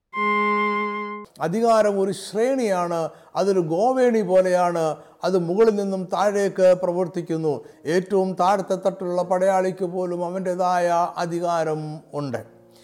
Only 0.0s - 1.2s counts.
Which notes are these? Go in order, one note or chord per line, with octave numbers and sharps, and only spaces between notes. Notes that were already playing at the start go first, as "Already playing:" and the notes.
G#3 C6